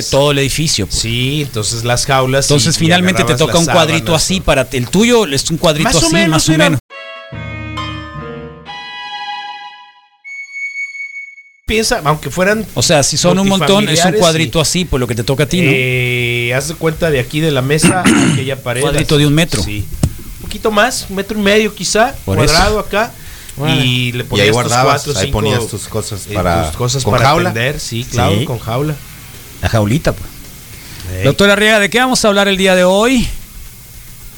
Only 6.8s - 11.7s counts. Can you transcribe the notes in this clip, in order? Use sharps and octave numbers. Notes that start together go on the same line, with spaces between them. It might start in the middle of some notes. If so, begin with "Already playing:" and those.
C#5 E5
D#2 A2 D#3 D#4
D5 C6 D#6
D2 E3 A#3 B3
G#5 B5
C#7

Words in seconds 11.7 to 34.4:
piensa, aunque fueran. O sea, si son un montón, es un cuadrito sí. así, pues lo que te toca a ti, ¿no? Eh, haz de cuenta de aquí de la mesa, aquella pared. Cuadrito de un metro. Sí. Un poquito más, un metro y medio quizá, Por cuadrado acá. Bueno. Y le Y ponías tus cuatro, ahí cinco, ponías tus cosas eh, para tus cosas con para jaula. atender, sí, claro, Sí. con jaula. La jaulita, pues. Ey. Doctora Arriaga, ¿de qué vamos a hablar el día de hoy?